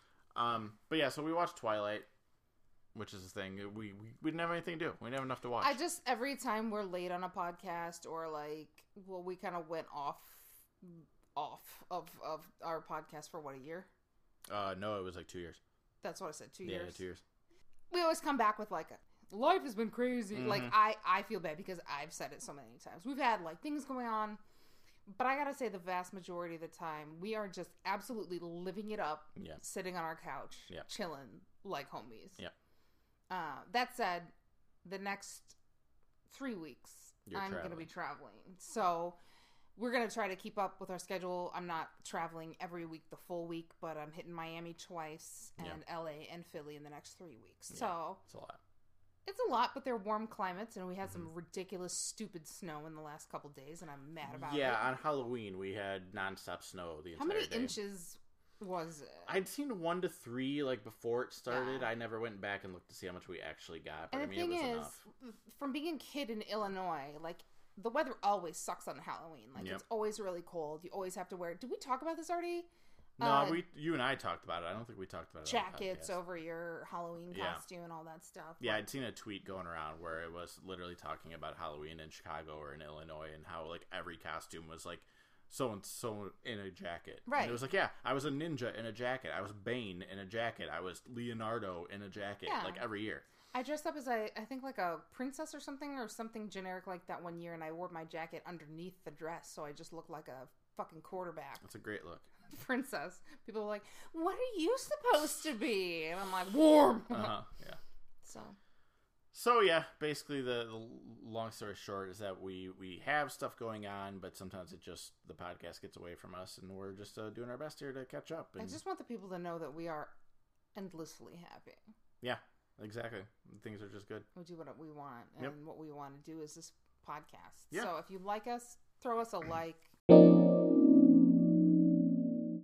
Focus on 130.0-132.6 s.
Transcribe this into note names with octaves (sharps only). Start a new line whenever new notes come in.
F3 A#3 C4 C#4 D#4 D5